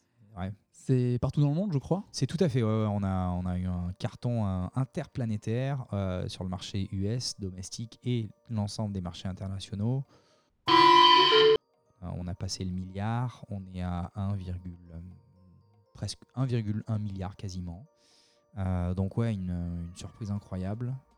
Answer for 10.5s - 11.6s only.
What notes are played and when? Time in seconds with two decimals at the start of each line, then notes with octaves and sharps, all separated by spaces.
10.68 D3 E4 F4 B5
11.17 F#4
11.32 A4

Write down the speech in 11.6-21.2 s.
Euh, on a passé le milliard. On est à 1, euh, presque 1,1 milliard quasiment. Euh, donc ouais, une, une surprise incroyable.